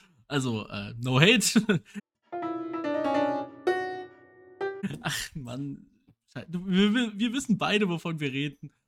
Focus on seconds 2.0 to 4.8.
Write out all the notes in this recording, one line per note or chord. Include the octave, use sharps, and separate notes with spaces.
F4
E4
E4
D4
D#4
C#4
D4
F#4
G4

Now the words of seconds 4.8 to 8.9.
Ach Mann, wir, wir, wissen beide, wovon wir reden.